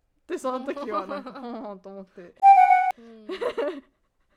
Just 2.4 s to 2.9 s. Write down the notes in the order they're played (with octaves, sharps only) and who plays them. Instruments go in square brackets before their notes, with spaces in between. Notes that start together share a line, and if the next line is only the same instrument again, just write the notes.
[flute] G5
F#5
F#5